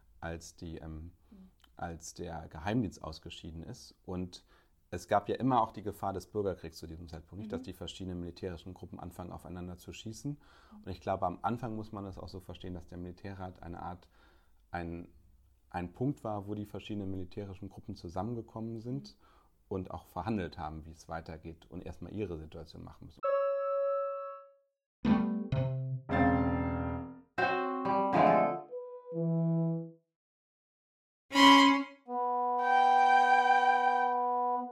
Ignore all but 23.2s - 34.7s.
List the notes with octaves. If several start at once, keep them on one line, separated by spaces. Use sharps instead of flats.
C#5 E6
G3 A3 B3
C3
E1 C#3 C4 F5 A6
F#3 C4 F#4 C5
G3
D3 F3 G#3 A3
A4
B4
E3
C#4 B5 C6
B3
G5